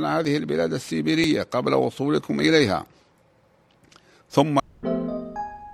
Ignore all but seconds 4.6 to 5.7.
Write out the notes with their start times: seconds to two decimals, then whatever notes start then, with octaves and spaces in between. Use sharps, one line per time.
4.83 F3 A3 B3 G4 C5 E5
5.08 D#5
5.36 G#5